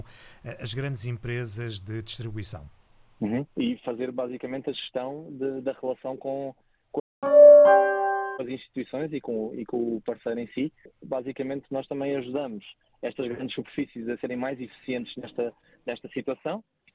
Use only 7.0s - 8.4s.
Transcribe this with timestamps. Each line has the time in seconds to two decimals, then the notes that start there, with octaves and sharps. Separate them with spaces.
7.23 C#4 D5
7.65 G4 C6